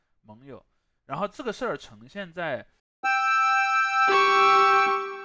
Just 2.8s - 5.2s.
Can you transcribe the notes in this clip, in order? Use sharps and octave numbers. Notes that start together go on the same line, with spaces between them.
G5 E6
G4 C#6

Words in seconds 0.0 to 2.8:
盟友。然后这个事儿呈现在